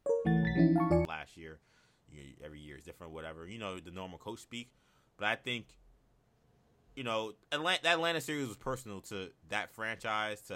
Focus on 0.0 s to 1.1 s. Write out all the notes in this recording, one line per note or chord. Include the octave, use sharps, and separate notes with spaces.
A#4 C#5
C#2 E3 A3 F#5 A6
B1 A6 B6
E3 F3 C#4 D#4 E4
F5 A5 C#6
E2 F4 D5 G#5 C#7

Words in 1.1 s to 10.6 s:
last year. You every year is different, whatever. You know the normal coach speak, but I think you know, Atlanta, that Atlanta series was personal to that franchise, to